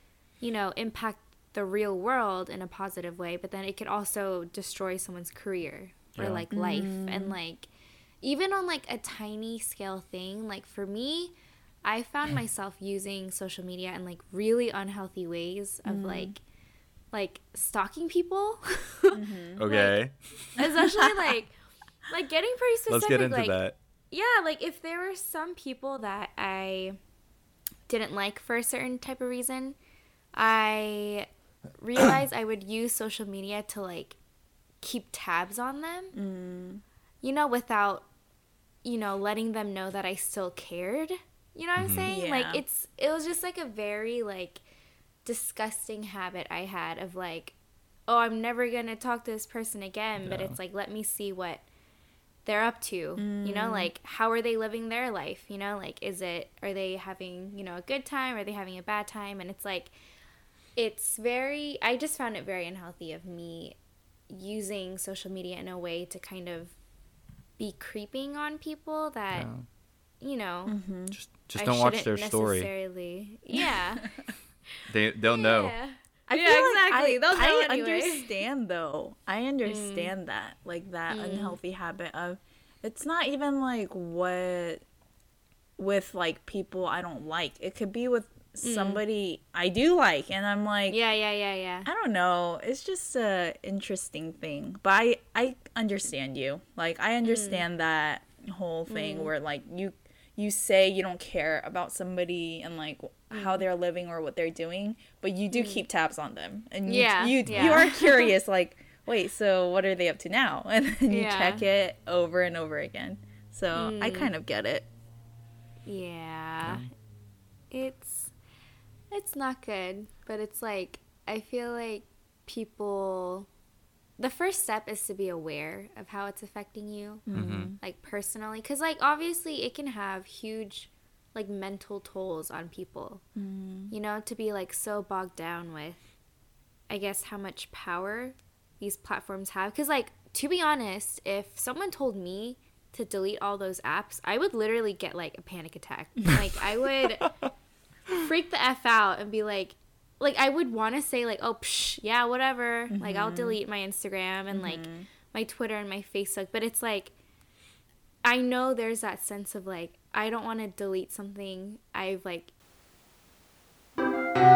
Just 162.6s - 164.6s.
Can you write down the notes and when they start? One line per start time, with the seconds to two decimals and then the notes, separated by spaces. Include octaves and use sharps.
163.98 C4 E4 G4 C5
164.13 F5
164.35 C3 F#4 F#5